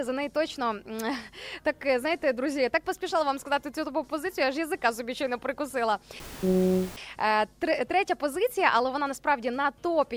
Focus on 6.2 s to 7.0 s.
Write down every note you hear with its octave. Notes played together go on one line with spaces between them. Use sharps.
F#3